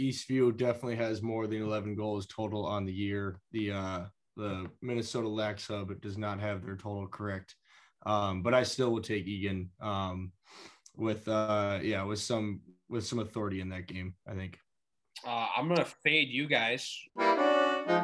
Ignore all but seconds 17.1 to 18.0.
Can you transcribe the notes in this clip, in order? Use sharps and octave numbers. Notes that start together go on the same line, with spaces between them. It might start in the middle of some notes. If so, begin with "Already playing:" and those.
G3 A#3 E4 B4
C#4 D4 F#4 D5
F3 G#3 D#4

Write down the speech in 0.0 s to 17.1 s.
Eastview definitely has more than 11 goals total on the year. The uh, the Minnesota Lax Hub does not have their total correct, um, but I still will take Eagan um, with uh, yeah with some with some authority in that game. I think. Uh, I'm gonna fade you guys.